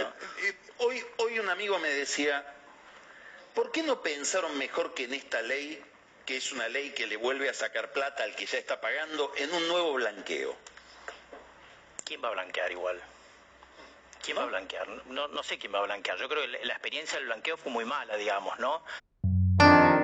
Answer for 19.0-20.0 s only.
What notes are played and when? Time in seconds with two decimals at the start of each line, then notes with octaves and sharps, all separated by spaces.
19.24 F#2
19.60 F2 C3 D#3 D4 A5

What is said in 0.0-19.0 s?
eh, eh, hoy, hoy un amigo me decía, ¿por qué no pensaron mejor que en esta ley, que es una ley que le vuelve a sacar plata al que ya está pagando, en un nuevo blanqueo? ¿Quién va a blanquear igual? ¿Quién va a blanquear? No, no sé quién va a blanquear. Yo creo que la experiencia del blanqueo fue muy mala, digamos, ¿no?